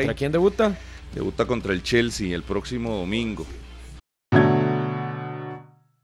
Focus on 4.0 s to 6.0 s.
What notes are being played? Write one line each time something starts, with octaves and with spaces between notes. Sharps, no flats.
B2 D3 F#3 A3 G#6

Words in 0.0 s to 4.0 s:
¿Contra quién debuta? Debuta contra el Chelsea el próximo domingo.